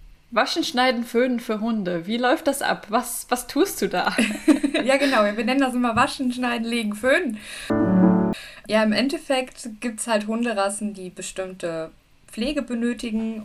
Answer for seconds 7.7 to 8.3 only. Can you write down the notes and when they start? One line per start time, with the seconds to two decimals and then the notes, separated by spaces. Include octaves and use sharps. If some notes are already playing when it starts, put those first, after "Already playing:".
Already playing: A2 D4
7.80 A2 F#3
8.03 A2